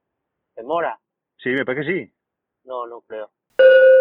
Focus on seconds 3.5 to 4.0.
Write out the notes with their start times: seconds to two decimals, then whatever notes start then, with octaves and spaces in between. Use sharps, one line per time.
3.59 C5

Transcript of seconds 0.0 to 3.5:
¿De Mora? Sí, me parece que sí. No, no creo.